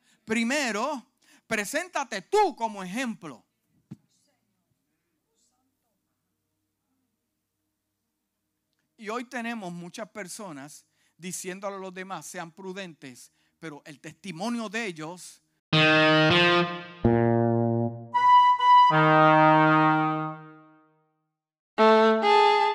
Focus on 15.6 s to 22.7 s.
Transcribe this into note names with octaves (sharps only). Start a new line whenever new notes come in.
D#3
F3
A#2
B5
B5
D#3
A3
G#4 A5